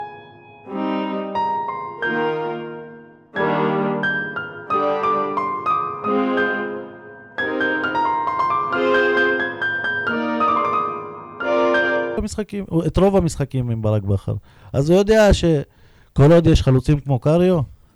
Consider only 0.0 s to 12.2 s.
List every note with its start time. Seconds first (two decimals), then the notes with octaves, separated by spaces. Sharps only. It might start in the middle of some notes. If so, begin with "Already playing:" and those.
Already playing: G#5
0.67 G3 C4 D#4
1.35 A#5
1.68 C6
2.02 D#3 A#3 F4 A#4 G6
3.36 D#3 G3 A#3 D4 G#6
4.03 G6
4.36 F6
4.70 D3 G3 D4 G4 D5 D#6
5.03 D6
5.37 C6
5.66 D#6
5.70 D6
6.04 G#3 C4 F4 D#6
6.37 G6
7.38 C4 D#4 G4 A#4 G#6
7.61 G6
7.84 F6
7.95 A#5
8.05 C6
8.27 C6
8.39 C6
8.50 D6
8.72 C4 F4 G#4 C5 F6
8.94 G6
9.17 G6
9.40 G#6
9.62 G6
9.84 G6
10.07 A#3 D#4 A#4 D5 F6
10.40 D#6
10.48 D6
10.56 C6
10.65 D6
10.73 D#6
11.40 C4 F4 A#4 D5 F6
11.74 G6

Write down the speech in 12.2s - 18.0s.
המשחקים, את רוב המשחקים עם ברק בכר. אז הוא יודע שכל עוד יש חלוצים כמו קריו,